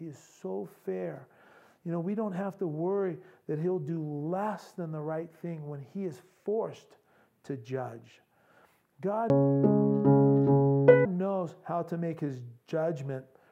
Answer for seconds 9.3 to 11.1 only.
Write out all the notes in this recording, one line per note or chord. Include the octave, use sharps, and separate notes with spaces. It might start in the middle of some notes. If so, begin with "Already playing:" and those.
Already playing: C#3 C#5
G#3
C#3
C#3
B4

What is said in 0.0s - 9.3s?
he is so fair. You know, we don't have to worry that he'll do less than the right thing when he is forced to judge. God